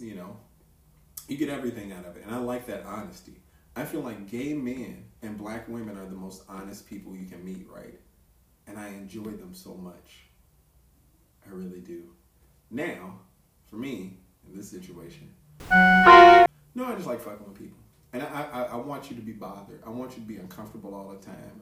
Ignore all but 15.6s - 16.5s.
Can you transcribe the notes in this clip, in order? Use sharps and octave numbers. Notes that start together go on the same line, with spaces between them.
F#3 F#5
F4 F#4 A#4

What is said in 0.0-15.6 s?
You know, you get everything out of it, and I like that honesty. I feel like gay men and black women are the most honest people you can meet, right? And I enjoy them so much. I really do. Now, for me, in this situation,